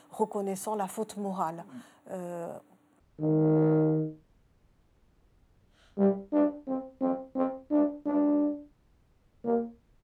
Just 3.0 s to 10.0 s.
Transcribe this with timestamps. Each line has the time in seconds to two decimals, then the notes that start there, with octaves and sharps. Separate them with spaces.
3.20 D#3
5.98 G3
6.32 D4
6.67 C4
7.01 C4
7.36 C4
7.71 D4
8.06 D4
9.44 A#3